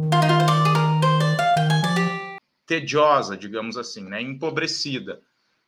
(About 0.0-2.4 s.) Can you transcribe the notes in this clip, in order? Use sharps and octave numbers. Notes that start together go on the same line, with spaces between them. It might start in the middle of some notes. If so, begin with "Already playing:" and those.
Already playing: D#3
F4
D#4
F4
C5
D5
G#4
A#4
C5
D5
F5
D#3 G5
G#5
F3 D5
G4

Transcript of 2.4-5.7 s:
tediosa, digamos assim, né, empobrecida,